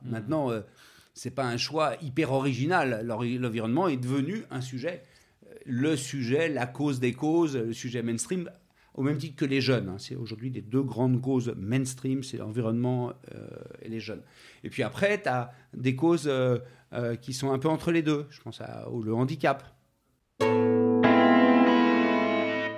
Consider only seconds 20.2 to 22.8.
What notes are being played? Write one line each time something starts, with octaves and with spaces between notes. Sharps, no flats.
A2 B3 A4 C#5
G#3 C4 E4 F4
D#5 B5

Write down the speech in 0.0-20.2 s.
Mmh. Maintenant, c'est pas un choix hyper original. L'environnement est devenu un sujet, le sujet, la cause des causes, le sujet mainstream au même titre que les jeunes. Hein. C'est aujourd'hui les deux grandes causes mainstream, c'est l'environnement euh, et les jeunes. Et puis après, tu as des causes euh, euh, qui sont un peu entre les deux. Je pense au le handicap,